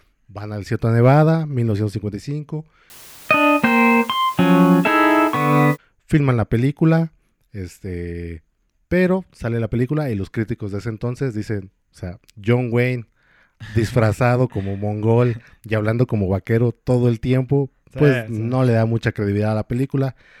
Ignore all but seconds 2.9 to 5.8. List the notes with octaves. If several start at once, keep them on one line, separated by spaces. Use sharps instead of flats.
D4 D#5
A#3 A#4 C5 G5
C6
F3 F#3 C#4
D#4 E4 G#4 A4 E5
D3 B3 C#6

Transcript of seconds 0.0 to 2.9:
Van al desierto de Nevada, 1955,